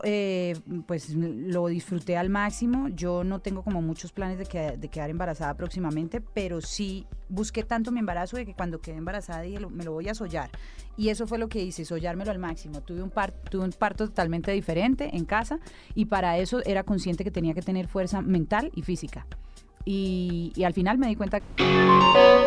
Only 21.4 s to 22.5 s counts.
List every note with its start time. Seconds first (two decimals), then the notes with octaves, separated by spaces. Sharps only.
21.60 C#3 F#3
21.74 A6
21.88 C6
22.01 A#5
22.15 B3 C#5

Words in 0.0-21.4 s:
eh, pues lo disfruté al máximo. Yo no tengo como muchos planes de, que- de quedar embarazada próximamente, pero sí busqué tanto mi embarazo de que cuando quedé embarazada dije, "Lo- me lo voy a sollar. Y eso fue lo que hice, sollármelo al máximo. Tuve un, par- tuve un parto totalmente diferente en casa y para eso era consciente que tenía que tener fuerza mental y física. Y, y al final me di cuenta